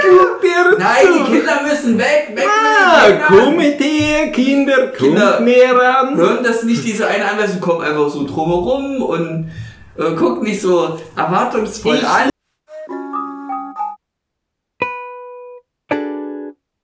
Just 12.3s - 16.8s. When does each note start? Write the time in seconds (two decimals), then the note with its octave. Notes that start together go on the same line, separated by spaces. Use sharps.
12.69 D#5
12.89 C#4 F4 F#4 D#5
13.13 D6 D#6
13.49 G5 D#6
13.76 G#5 A5 D#6
14.82 B4
15.91 D4 F#4 G#4 A4 B4 D5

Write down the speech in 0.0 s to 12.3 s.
Guckt dir Nein, die Kinder müssen weg, weg Ah, mit den Kindern. komm mit her, Kinder, kommt Kinder. näher an. Hören das nicht diese eine Anweisung, kommen einfach so drumherum und äh, guckt nicht so erwartungsvoll Ich an.